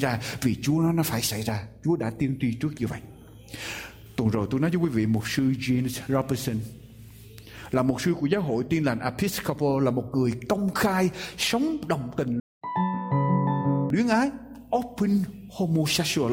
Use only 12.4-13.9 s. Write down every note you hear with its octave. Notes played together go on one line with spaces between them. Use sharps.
B5
F#3 A5
B3
C#3 B5
F#3
B3 A5
C#3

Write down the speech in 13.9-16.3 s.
luyến ái, open homosexual